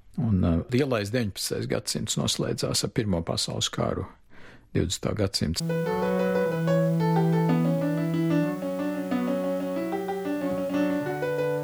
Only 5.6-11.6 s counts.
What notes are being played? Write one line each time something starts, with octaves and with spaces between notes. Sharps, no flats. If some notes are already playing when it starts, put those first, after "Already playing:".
Already playing: E3
B4
F#3 A4
B4
B4
B4
E3 B4
C#5
A4
G4
A4
B3
C#4
E3 D4
E4
E4
D4
F#3
C#4
D4
C#4
B3
C#4
C#4
C#4
E4
G4
G4
D4
F#3 C#4
C#4
C#4
F#3 D4
D4
D3 F#4
B4
B4